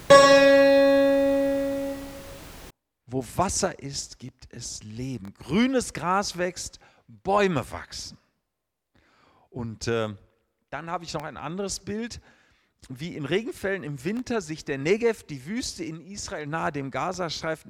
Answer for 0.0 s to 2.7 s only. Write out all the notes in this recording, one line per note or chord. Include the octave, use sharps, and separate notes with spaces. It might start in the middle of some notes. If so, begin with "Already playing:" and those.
C#4 C#5